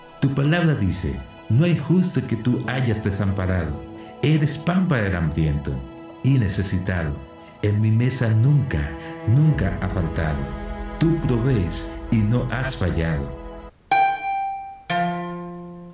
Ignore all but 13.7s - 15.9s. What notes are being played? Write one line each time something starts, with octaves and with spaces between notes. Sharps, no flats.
G5
F3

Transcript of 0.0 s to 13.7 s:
Tu palabra dice, no hay justo que tú hayas desamparado. Eres pan para el hambriento y necesitado. En mi mesa nunca, nunca ha faltado. Tú provees y no has fallado.